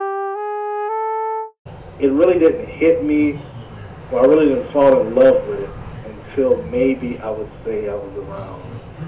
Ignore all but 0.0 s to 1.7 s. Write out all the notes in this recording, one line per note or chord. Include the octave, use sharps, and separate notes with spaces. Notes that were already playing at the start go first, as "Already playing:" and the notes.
Already playing: G4
G#4
A4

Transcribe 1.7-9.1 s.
it really didn't hit me. Well, I really didn't fall in love with it until maybe I would say I was around